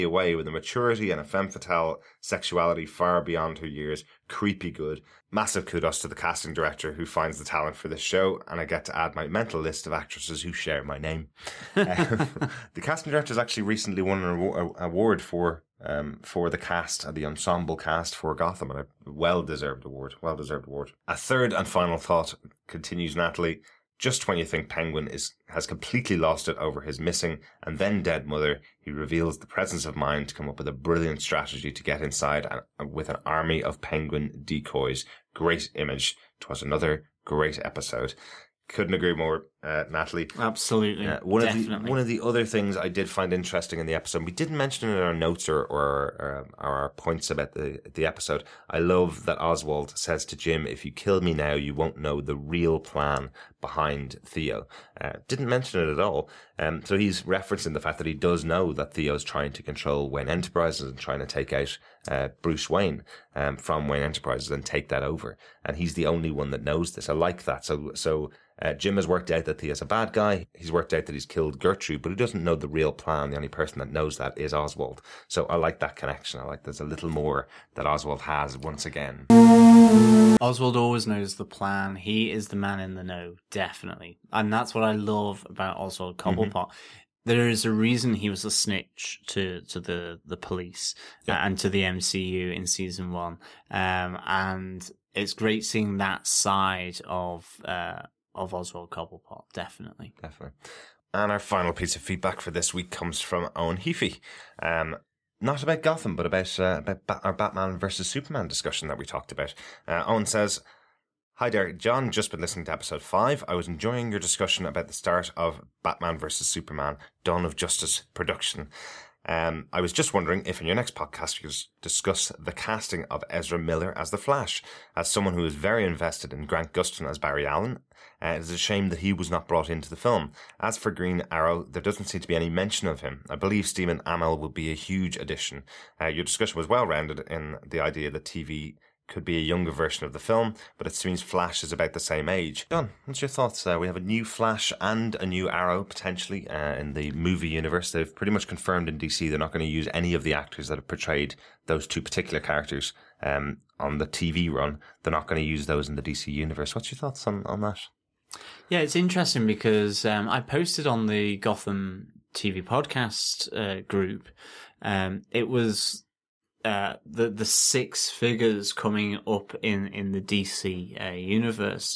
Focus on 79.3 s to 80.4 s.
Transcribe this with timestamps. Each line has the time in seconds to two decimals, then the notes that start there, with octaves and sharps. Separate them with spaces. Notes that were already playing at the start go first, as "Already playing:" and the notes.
Already playing: A#2 A#3
79.88 A#2 A3